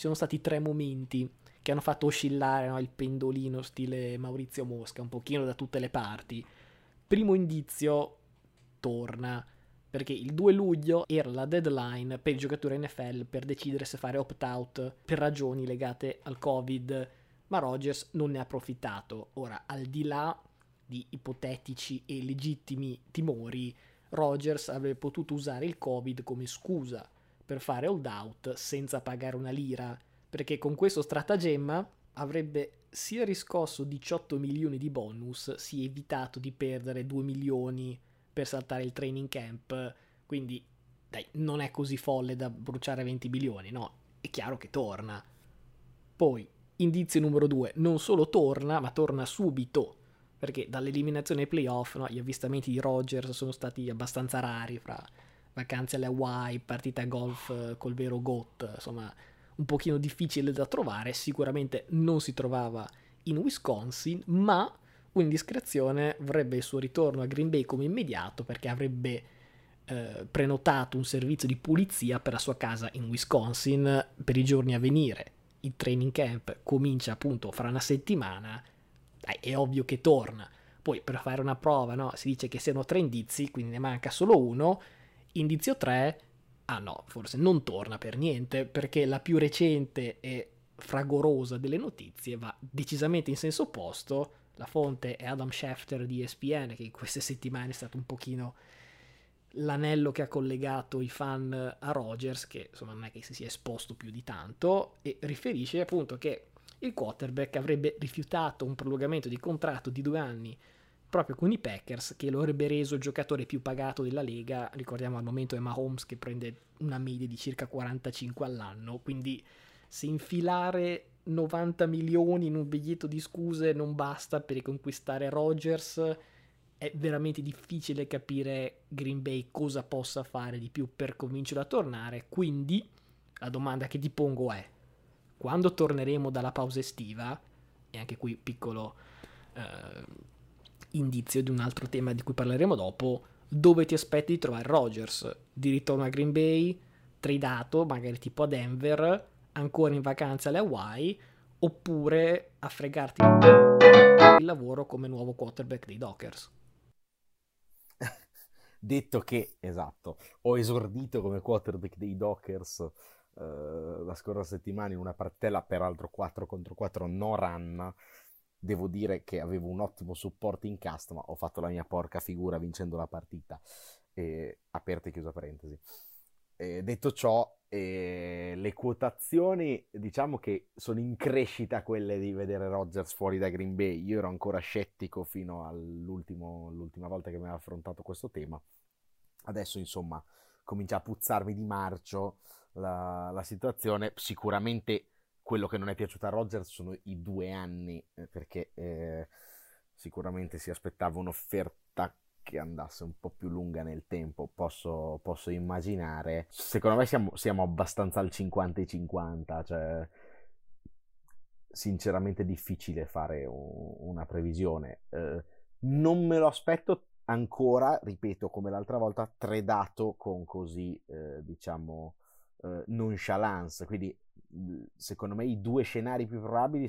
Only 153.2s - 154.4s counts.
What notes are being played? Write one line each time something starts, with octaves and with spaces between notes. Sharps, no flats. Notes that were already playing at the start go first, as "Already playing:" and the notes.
Already playing: A2 D3 F#3 A3
B2 G#3
C#3 G#3 B4 D5
D5 F#5
A3 E4 G#4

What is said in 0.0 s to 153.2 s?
sono stati tre momenti che hanno fatto oscillare no, il pendolino stile Maurizio Mosca, un pochino da tutte le parti. Primo indizio, torna perché il 2 luglio era la deadline per i giocatori NFL per decidere se fare opt-out per ragioni legate al Covid, ma Rogers non ne ha approfittato. Ora, al di là di ipotetici e legittimi timori, Rogers avrebbe potuto usare il Covid come scusa per fare hold-out senza pagare una lira, perché con questo stratagemma avrebbe sia riscosso 18 milioni di bonus, sia evitato di perdere 2 milioni per saltare il training camp, quindi dai, non è così folle da bruciare 20 milioni, no, è chiaro che torna. Poi, indizio numero 2, non solo torna, ma torna subito, perché dall'eliminazione ai playoff no, gli avvistamenti di Rogers sono stati abbastanza rari fra vacanze alle Hawaii, partita golf eh, col vero GOAT, insomma un pochino difficile da trovare, sicuramente non si trovava in Wisconsin, ma un'indiscrezione vorrebbe il suo ritorno a Green Bay come immediato perché avrebbe eh, prenotato un servizio di pulizia per la sua casa in Wisconsin per i giorni a venire. Il training camp comincia appunto fra una settimana, Dai, è ovvio che torna. Poi per fare una prova no, si dice che siano tre indizi, quindi ne manca solo uno. Indizio 3, ah no, forse non torna per niente perché la più recente e fragorosa delle notizie va decisamente in senso opposto la fonte è Adam Schefter di ESPN, che in queste settimane è stato un pochino l'anello che ha collegato i fan a Rogers, che insomma non è che si sia esposto più di tanto, e riferisce appunto che il quarterback avrebbe rifiutato un prolungamento di contratto di due anni proprio con i Packers, che lo avrebbe reso il giocatore più pagato della Lega. Ricordiamo al momento è Mahomes che prende una media di circa 45 all'anno, quindi se infilare 90 milioni in un biglietto di scuse non basta per riconquistare Rogers. È veramente difficile capire Green Bay cosa possa fare di più per convincerlo a tornare. Quindi la domanda che ti pongo è: quando torneremo dalla pausa estiva, e anche qui piccolo eh, indizio di un altro tema di cui parleremo dopo, dove ti aspetti di trovare Rogers? Di ritorno a Green Bay, tradato magari tipo a Denver, ancora in vacanza alle Hawaii oppure a fregarti